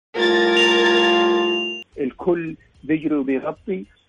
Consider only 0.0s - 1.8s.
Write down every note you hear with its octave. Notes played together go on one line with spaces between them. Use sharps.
A2 G3 F4 A#4 G#6 A6
F7